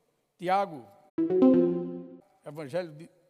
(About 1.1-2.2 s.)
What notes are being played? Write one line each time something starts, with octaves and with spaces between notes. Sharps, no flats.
E3
F#3
C4
F3